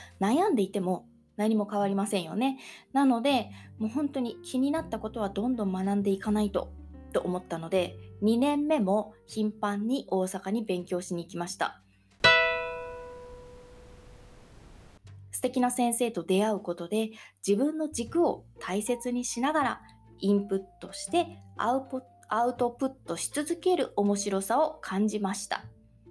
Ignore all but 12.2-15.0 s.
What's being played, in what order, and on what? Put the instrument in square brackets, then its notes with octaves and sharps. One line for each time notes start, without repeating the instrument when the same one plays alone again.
[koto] B4 E5